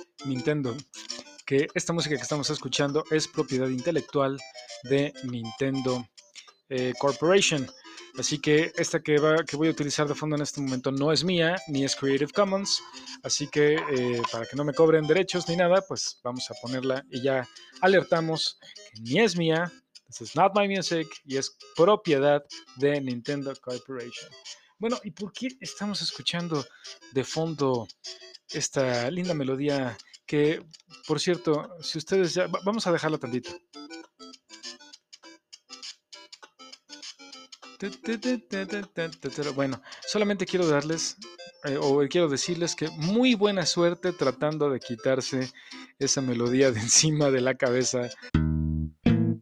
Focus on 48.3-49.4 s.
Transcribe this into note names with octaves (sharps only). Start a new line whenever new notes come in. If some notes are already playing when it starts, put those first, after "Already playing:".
D#2
A2 E3 A#3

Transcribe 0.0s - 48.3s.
Nintendo que esta música que estamos escuchando es propiedad intelectual de Nintendo eh, Corporation. Así que esta que, va, que voy a utilizar de fondo en este momento no es mía, ni es Creative Commons. Así que eh, para que no me cobren derechos ni nada, pues vamos a ponerla y ya alertamos que ni es mía, This is not my music y es propiedad de Nintendo Corporation. Bueno, ¿y por qué estamos escuchando de fondo esta linda melodía que, por cierto, si ustedes ya... Vamos a dejarla tantito. Bueno, solamente quiero darles eh, o quiero decirles que muy buena suerte tratando de quitarse esa melodía de encima de la cabeza